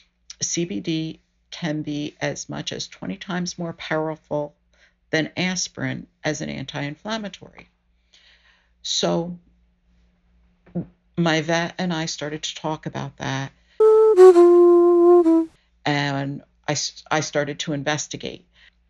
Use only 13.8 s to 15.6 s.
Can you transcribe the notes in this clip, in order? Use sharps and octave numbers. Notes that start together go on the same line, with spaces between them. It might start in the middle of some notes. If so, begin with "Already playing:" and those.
Already playing: A4
F#4
F4
E4